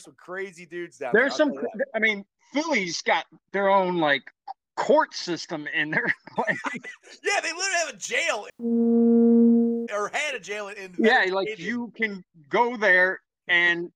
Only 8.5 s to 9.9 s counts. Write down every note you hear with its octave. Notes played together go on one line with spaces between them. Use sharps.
A#3